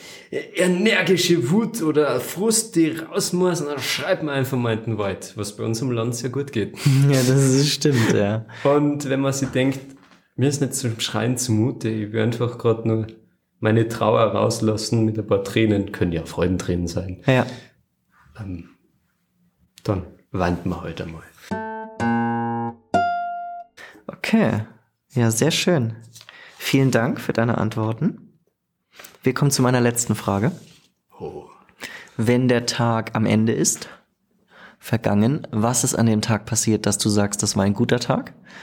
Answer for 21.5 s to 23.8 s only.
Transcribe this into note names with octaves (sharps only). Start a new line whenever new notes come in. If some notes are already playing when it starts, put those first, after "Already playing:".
A3
A#2
F5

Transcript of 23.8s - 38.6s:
Okay. Ja, sehr schön. Vielen Dank für deine Antworten. Wir kommen zu meiner letzten Frage. Oh. Wenn der Tag am Ende ist, vergangen, was ist an dem Tag passiert, dass du sagst, das war ein guter Tag?